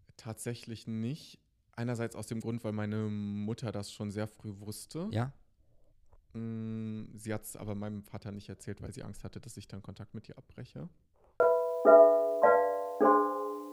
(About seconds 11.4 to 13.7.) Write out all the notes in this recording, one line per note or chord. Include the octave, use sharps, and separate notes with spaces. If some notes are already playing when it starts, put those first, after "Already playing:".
Already playing: B4 E5 B5
D4 G#4 B4 E5 B5
B4 D5 F5 A5 C6
D4 G#4 C5 G#5 C6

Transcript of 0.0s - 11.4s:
tatsächlich nicht. Einerseits aus dem Grund, weil meine Mutter das schon sehr früh wusste. ja? Mm, Sie hat es aber meinem Vater nicht erzählt, weil sie Angst hatte, dass ich dann Kontakt mit ihr abbreche.